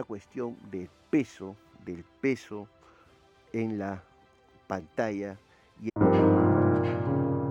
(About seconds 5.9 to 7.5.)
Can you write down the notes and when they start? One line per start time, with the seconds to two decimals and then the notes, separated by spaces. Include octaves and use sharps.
5.96 G#2
6.01 G2 F3 C4 D#4 G4 A#4
6.19 G#2
6.36 A#2
6.47 C3
6.57 A#2
7.07 C#3